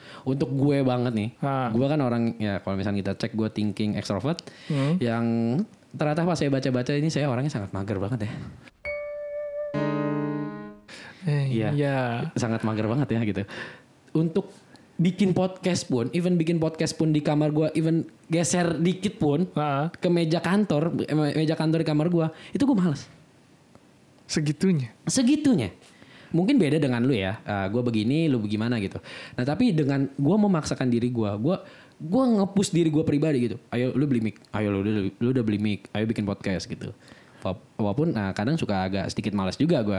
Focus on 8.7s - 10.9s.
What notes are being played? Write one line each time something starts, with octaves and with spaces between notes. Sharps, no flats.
D5 C#7
D3 G#3 D#4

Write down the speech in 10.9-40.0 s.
Eh, Iya. iya. sangat mager banget ya gitu. Untuk bikin podcast pun, even bikin podcast pun di kamar gua, even geser dikit pun Ah, ke meja kantor, eh, meja kantor di kamar gua, itu gua males. segitunya. Segitunya. Mungkin beda dengan lu ya. Uh, gua begini, lu bagaimana gitu. Nah, tapi dengan gua memaksakan diri gua, gua gua ngepush diri gua pribadi gitu. Ayo lu beli mic. Ayo lu, lu, lu udah beli mic. Ayo bikin podcast gitu. Wala- Walaupun nah, kadang suka agak sedikit malas juga gua.